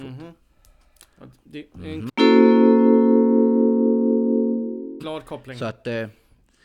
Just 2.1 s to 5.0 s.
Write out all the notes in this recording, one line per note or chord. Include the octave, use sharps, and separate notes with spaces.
A#3 C#4 E4 F#4 A4 C5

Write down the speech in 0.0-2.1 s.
Mm -hmm. Det är en mm -hmm.